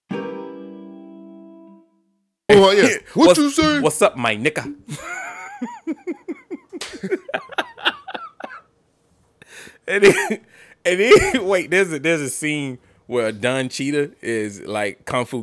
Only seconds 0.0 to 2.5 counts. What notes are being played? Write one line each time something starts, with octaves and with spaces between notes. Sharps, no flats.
G3 C#4 E4 G4 A#4 B4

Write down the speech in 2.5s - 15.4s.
the pool hall? Yeah. What what's, you say? What's up, my nigga? and then, and then wait, there's a there's a scene where Don Cheadle is like Kung Fu